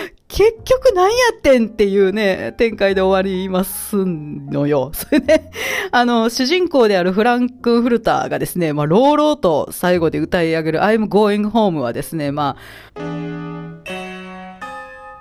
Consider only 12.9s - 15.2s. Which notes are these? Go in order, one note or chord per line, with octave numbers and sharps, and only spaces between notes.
E2 D4 G#4
F#3 C#5 D#5 B5 C6 E7
C4 G#5 D#6 A6